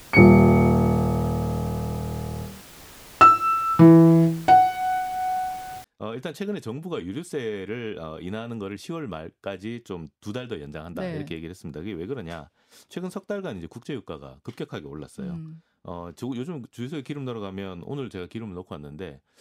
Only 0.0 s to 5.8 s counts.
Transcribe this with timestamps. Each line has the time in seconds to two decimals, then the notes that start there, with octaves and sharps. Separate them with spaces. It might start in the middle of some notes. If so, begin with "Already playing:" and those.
0.13 D#1 C#7
3.21 E6
3.79 E3
4.48 F#5